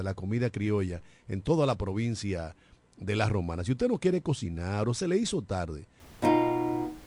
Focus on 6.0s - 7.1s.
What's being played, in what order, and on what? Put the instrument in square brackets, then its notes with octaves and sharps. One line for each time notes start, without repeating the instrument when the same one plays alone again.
[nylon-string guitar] B2 D#4 F4